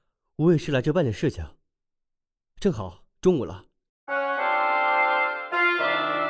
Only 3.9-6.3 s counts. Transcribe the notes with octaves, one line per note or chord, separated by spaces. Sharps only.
C#4 F#5
C4 D4 F4 G4 A4 C5
F4
C2 D#3 D4 D5 E5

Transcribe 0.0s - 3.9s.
我也是来这办点事情。正好中午了，